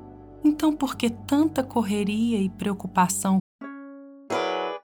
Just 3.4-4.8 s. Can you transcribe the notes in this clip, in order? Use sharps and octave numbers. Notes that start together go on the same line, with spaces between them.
C#4 C#5
F#3 E4 G#4 A#4 B4 D5 G#5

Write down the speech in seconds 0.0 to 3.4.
Então, por que tanta correria e preocupação